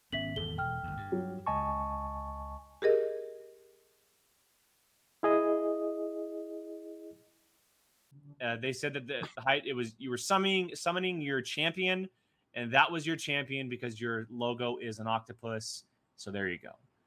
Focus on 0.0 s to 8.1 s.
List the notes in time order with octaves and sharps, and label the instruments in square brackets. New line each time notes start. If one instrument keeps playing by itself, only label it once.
[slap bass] G#1 B3 C#4 [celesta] E5 B6 F#7
[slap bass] G#1 E2 G2 [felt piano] A4 [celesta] G7
[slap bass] E1 [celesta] G5 F6
[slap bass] G1 D2
G2
[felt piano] F#3
[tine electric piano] C#2 D#5 G#5 A5 C#6
[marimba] G4 G#4 A#4 D#5
[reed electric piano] E4 G#4 D#5